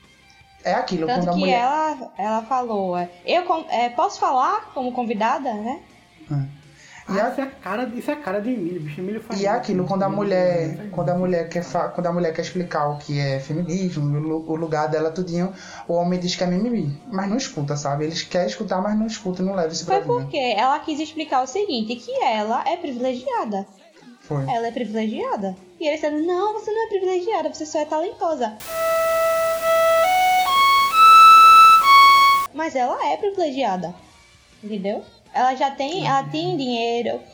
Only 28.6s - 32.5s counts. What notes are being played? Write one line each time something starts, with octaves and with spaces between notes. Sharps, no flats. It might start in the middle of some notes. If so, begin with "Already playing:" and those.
E5
E5
F#5
C#6
E6
C#6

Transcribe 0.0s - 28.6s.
é aquilo, Tanto quando a que mulher... ela, ela falou, é, eu é, posso falar como convidada, né? E, a- Isso é a cara, isso é a cara de Emílio, bicho. Emílio faz e é aquilo, quando a mulher, quando a mulher quer fa- quando a mulher quer explicar o que é feminismo, o lu- o lugar dela tudinho, o homem diz que é mimimi, mas não escuta, sabe? Eles querem escutar, mas não escuta, não leva isso pra Foi vida. porque ela quis explicar o seguinte, que ela é privilegiada. Foi. Ela é privilegiada. E eles disseram, não, você não é privilegiada, você só é talentosa.